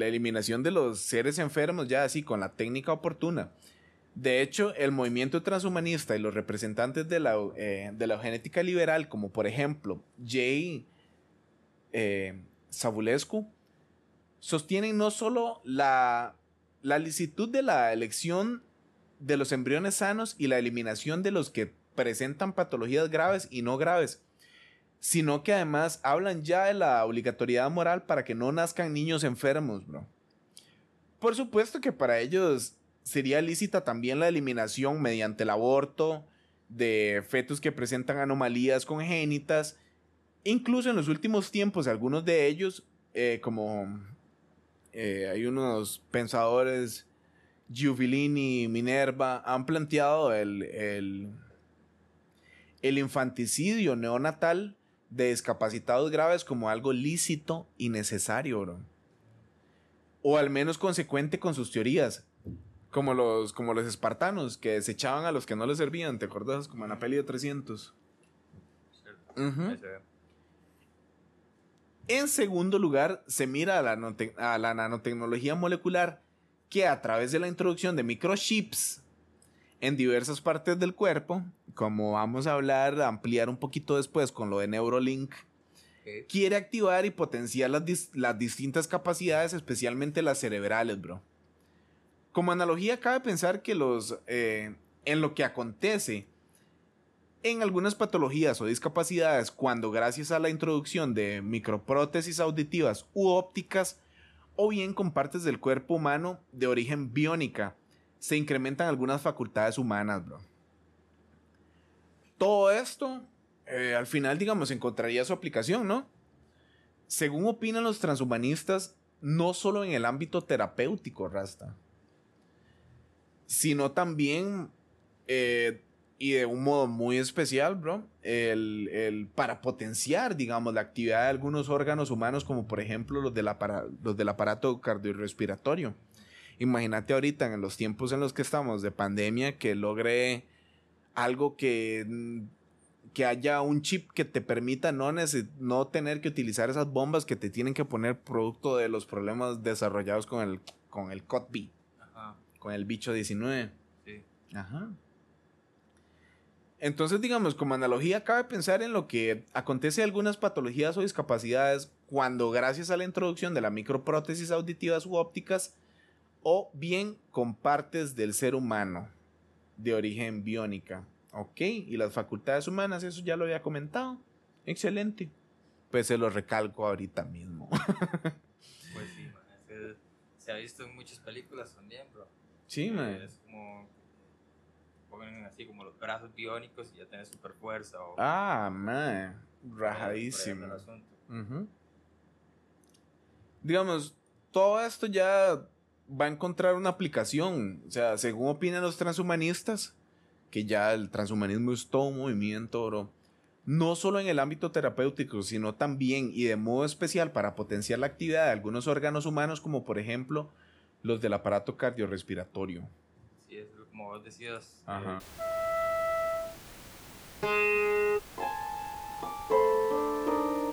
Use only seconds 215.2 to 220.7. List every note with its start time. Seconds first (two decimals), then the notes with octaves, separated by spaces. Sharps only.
215.41 E5
217.43 G#3
218.38 G#5 A5 C6
219.23 D6
219.50 A3 A4 C5 B5
219.90 D4
220.26 D4 D#4 A#4 D#5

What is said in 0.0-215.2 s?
la eliminación de los seres enfermos ya así, con la técnica oportuna. De hecho, el movimiento transhumanista y los representantes de la, eh, de la genética liberal, como por ejemplo Jay, eh, Savulescu sostienen no solo la, la licitud de la elección de los embriones sanos y la eliminación de los que presentan patologías graves y no graves, sino que además hablan ya de la obligatoriedad moral para que no nazcan niños enfermos, bro. Por supuesto que para ellos sería lícita también la eliminación mediante el aborto de fetos que presentan anomalías congénitas. Incluso en los últimos tiempos, algunos de ellos, eh, como eh, hay unos pensadores, Giubilini Minerva, han planteado el, el, el infanticidio neonatal de discapacitados graves como algo lícito y necesario, bro. O al menos consecuente con sus teorías. Como los, como los espartanos que desechaban a los que no les servían, ¿te acordás? Como en la peli de 300. ¿cierto? Ujú. En segundo lugar, se mira a la, nanote- a la nanotecnología molecular que a través de la introducción de microchips en diversas partes del cuerpo, como vamos a hablar, ampliar un poquito después con lo de Neurolink, quiere activar y potenciar las, dis- las distintas capacidades, especialmente las cerebrales, bro. Como analogía, cabe pensar que los, eh, en lo que acontece en algunas patologías o discapacidades, cuando gracias a la introducción de microprótesis auditivas u ópticas, o bien con partes del cuerpo humano de origen biónica, se incrementan algunas facultades humanas, bro. Todo esto, eh, al final, digamos, encontraría su aplicación, ¿no? Según opinan los transhumanistas, no solo en el ámbito terapéutico, Rasta, sino también, eh, y de un modo muy especial, bro, el, el- para potenciar, digamos, la actividad de algunos órganos humanos, como por ejemplo los del, apara- los del aparato cardiorrespiratorio. Imagínate ahorita en los tiempos en los que estamos de pandemia que logre algo que, mm, que haya un chip que te permita no, no tener que utilizar esas bombas que te tienen que poner producto de los problemas desarrollados con el, con el COTB, con el bicho 19. Sí. Ajá. Entonces, digamos, como analogía, cabe pensar en lo que acontece en algunas patologías o discapacidades cuando gracias a la introducción de la microprótesis auditivas u ópticas o bien con partes del ser humano de origen biónica. Ok, y las facultades humanas, eso ya lo había comentado. Excelente. Pues se lo recalco ahorita mismo. Pues sí, man, se ha visto en muchas películas también, bro. sí, Eh, man. Es como ponen así como los brazos biónicos y ya tenés super fuerza o Ah, man. Rajadísimo. el asunto. Ujú. Digamos, todo esto ya va a encontrar una aplicación. O sea, según opinan los transhumanistas, que ya el transhumanismo es todo un movimiento, bro. No solo en el ámbito terapéutico, sino también y de modo especial para potenciar la actividad de algunos órganos humanos, como por ejemplo los del aparato cardiorrespiratorio. Sí, es como vos decías, eh,